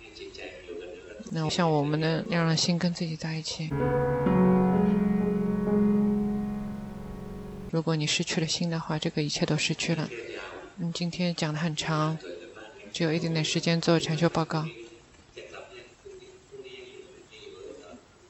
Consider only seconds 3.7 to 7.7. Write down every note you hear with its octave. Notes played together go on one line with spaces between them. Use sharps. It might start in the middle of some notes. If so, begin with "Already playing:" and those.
Already playing: D2 C#3
B3
F#3
G#3
G#3
G#3